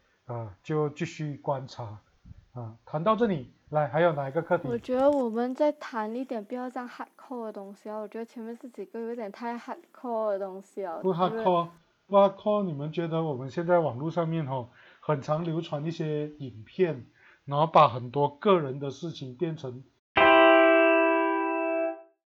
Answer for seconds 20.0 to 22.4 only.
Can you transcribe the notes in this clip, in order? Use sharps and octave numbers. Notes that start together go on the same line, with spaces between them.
E4 G4 C5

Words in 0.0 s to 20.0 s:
啊，就继续观察啊。谈到这里，来还有哪一个课题？我觉得我们再谈一点不要这样 hardcore 的东西啊，我觉得前面这几个有点太 hardcore 的东西啊。不就是 hardcore，不 hardcore，你们觉得我们现在网络上面哈、很常流传一些影片，然后把很多个人的事情变成